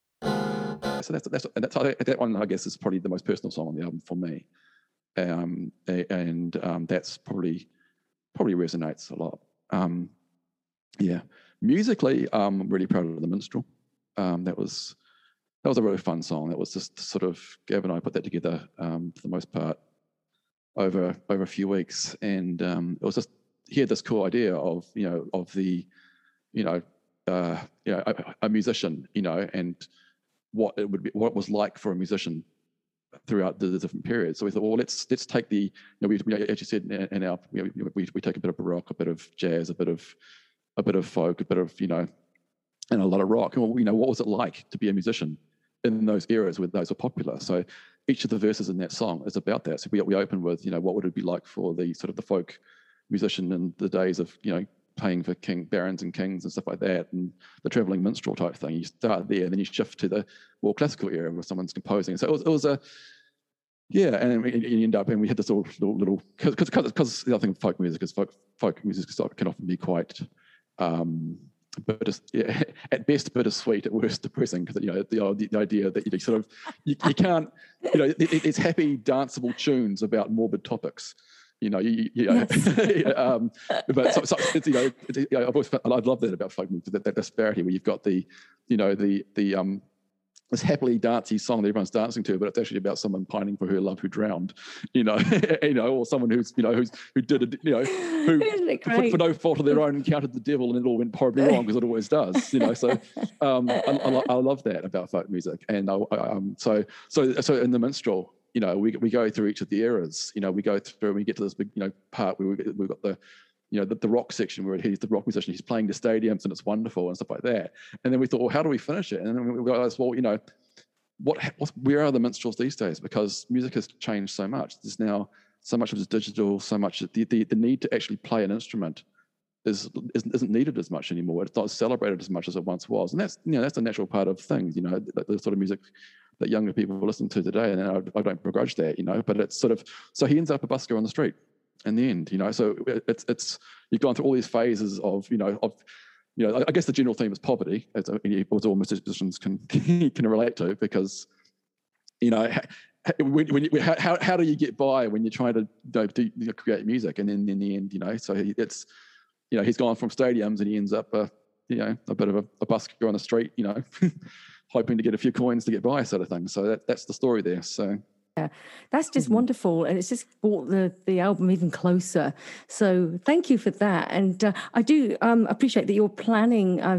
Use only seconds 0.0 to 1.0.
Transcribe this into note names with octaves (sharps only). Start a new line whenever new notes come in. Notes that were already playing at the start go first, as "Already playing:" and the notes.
D#2 C#3 F3 G#3 B3
C#3 F3 G#3 B3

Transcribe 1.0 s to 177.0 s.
So that's that's, that's that one I guess is probably the most personal song on the album for me, um, and um, that's probably probably resonates a lot. Um, yeah, musically, I'm really proud of the minstrel. Um, that was that was a really fun song. That was just sort of Gav and I put that together um, for the most part over over a few weeks, and um, it was just he had this cool idea of you know of the you know uh, you know a, a, musician you know and what it would be what it was like for a musician throughout the, the different periods. So we thought, well, let's let's take the you know we, we as you said in, in our we, we we take a bit of baroque, a bit of jazz, a bit of a bit of folk, a bit of you know, and a lot of rock. And you know, what was it like to be a musician in those eras where those were popular? So each of the verses in that song is about that. So we we open with you know what would it be like for the sort of the folk musician in the days of you know playing for king barons and kings and stuff like that, and the traveling minstrel type thing. You start there, and then you shift to the more classical era where someone's composing. So it was, it was a yeah, and we you end up, and we had this little little because because the other thing folk music is folk folk music can often be quite um, but yeah, at best bittersweet, at worst depressing because you know the, the idea that you sort of you, you can't you know it, it's happy danceable tunes about morbid topics. You know, you, you know, yes. um, but so, so it's, you know, it's, you know, I've always I love that about folk music that, that disparity where you've got the you know the the um this happily dancey song that everyone's dancing to, but it's actually about someone pining for her love who drowned, you know, you know, or someone who's, you know, who's who did it, you know, who for, for, no fault of their own encountered the devil and it all went horribly wrong because it always does, you know. So um, I, I, I, love that about folk music, and I, um, so so so in the minstrel, you know, we we go through each of the eras, you know, we go through and we get to this big, you know, part where we, we've got the you know, the, the rock section where he's the rock musician, he's playing the stadiums and it's wonderful and stuff like that. And then we thought, well, how do we finish it? And then we realized, well, you know, what, where are the minstrels these days? Because music has changed so much. There's now so much of it's digital, so much the, the, the need to actually play an instrument is isn't needed as much anymore. It's not celebrated as much as it once was, and that's you know that's a natural part of things. You know, the, the sort of music that younger people listen to today, and I, I, don't begrudge that. You know, but it's sort of so he ends up a busker on the street, in the end, you know. So uh, it's it's you've gone through all these phases of you know of you know I guess the general theme is poverty, as, uh, all musicians can can relate to because you know when, when you, how how do you get by when you're trying to you know, create music? And then in the end you know so it's you know he's gone from stadiums and he ends up a you know a bit of a, a busker on the street you know hoping to get a few coins to get by sort of thing. So that, that's the story there. So yeah, that's just mm-hmm. wonderful, and it's just brought the the album even closer. So thank you for that, and uh, I do um, appreciate that you're planning uh,